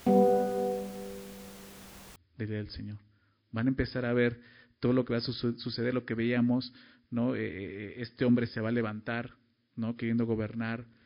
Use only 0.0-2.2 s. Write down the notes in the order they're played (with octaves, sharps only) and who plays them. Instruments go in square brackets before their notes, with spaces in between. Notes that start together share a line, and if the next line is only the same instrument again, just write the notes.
[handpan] G3 B3